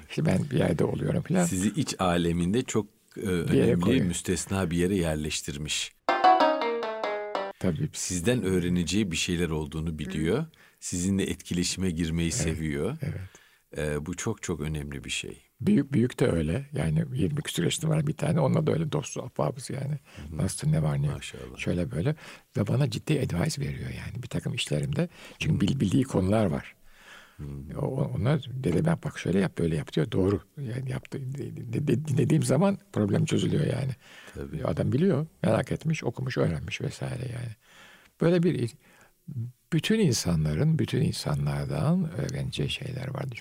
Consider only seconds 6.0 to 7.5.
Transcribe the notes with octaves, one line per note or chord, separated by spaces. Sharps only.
F4 G4
E4 F#4
C#4 D#4
A#3
A3
G#3
G3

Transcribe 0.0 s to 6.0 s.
İşte ben bir yerde oluyorum falan. Sizi iç aleminde çok e, önemli müstesna bir yere yerleştirmiş.